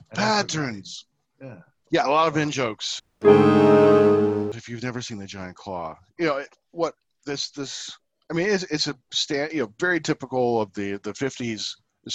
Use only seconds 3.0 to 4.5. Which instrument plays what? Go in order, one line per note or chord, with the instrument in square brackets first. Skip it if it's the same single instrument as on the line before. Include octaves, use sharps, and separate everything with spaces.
[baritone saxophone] G#2 [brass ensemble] D3 G#3 D#4 [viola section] A3 [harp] G#4 G5